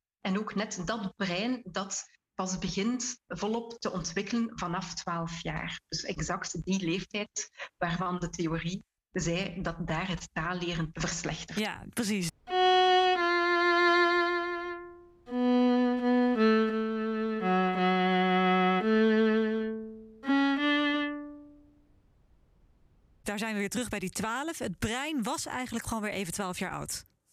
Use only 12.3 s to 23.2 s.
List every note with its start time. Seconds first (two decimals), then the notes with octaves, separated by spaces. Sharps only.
12.50 F#4
13.20 F4
15.31 B3
16.02 B3
16.38 A3
16.73 A3
17.43 F#3
17.78 F#3
18.84 A3
20.25 C#4
20.60 D4